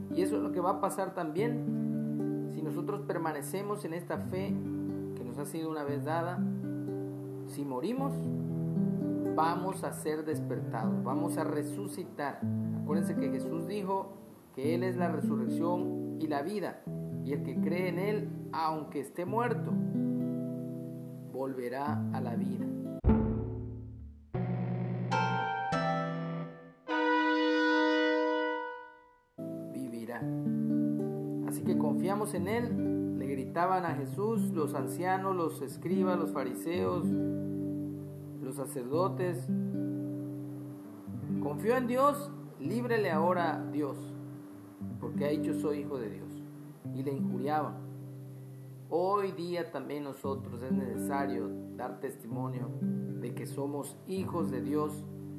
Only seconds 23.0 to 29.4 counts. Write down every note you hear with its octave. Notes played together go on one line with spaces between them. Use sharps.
A1 D2 A3
B2 F3 F#3
A4 A#4 C5 G5
E3 C4 D5 E5
D#4 B4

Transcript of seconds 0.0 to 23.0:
Y eso es lo que va a pasar también si nosotros permanecemos en esta fe que nos ha sido una vez dada. Si morimos, vamos a ser despertados, vamos a resucitar. Acuérdense que Jesús dijo que Él es la resurrección y la vida y el que cree en Él, aunque esté muerto, volverá a la vida,